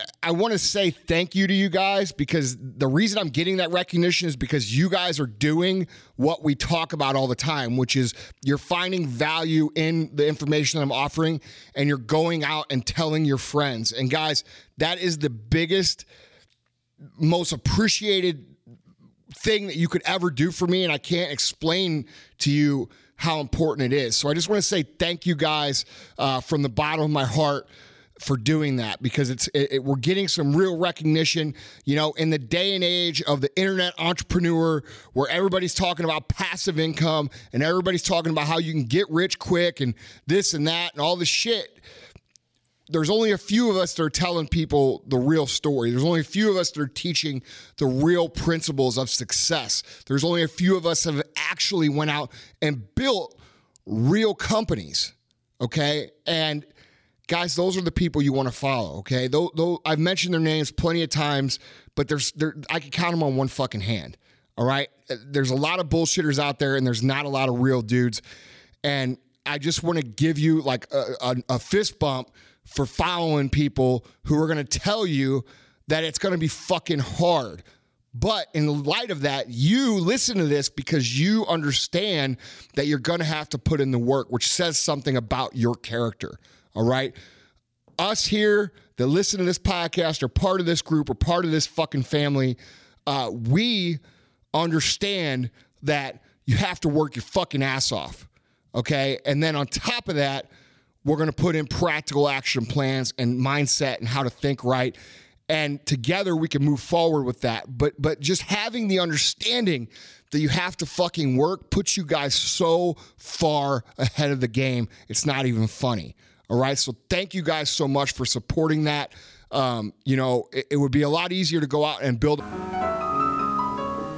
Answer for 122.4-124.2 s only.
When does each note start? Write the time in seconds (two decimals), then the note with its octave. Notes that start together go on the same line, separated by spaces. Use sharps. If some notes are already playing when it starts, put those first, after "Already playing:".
Already playing: E2 G#2
122.52 F#3
122.73 F#5
122.81 D#2 E5
123.01 D#6
123.10 C#3
123.15 D#6
123.20 E6
123.32 E6
123.39 G#3 D#6
123.59 B5
123.68 E1
123.78 C#5
123.97 D#3